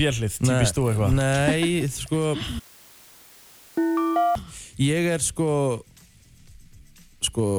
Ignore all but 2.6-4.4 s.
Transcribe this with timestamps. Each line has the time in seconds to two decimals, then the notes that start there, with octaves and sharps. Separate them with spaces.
3.77 E4
3.97 D6
4.16 F5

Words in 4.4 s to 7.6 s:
ég er sko sko,